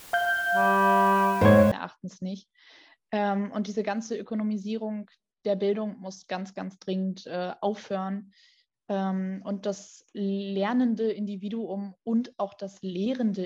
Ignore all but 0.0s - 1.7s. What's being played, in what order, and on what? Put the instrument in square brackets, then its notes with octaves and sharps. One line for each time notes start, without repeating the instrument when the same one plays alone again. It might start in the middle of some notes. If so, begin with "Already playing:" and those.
[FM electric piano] F5 G6
[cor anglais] G3
[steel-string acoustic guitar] G#2 [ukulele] C5 C#5